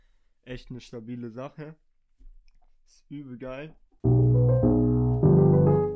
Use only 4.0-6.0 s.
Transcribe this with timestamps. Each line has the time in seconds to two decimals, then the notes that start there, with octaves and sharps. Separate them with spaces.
4.04 B1 B2 G4
4.19 G#4
4.34 B4
4.49 C5
4.63 B1 B2 G#4
5.23 G1 G2 F3 G4
5.37 G4
5.52 B4
5.67 G#4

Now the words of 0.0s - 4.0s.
Echt eine stabile Sache. Ist übel geil.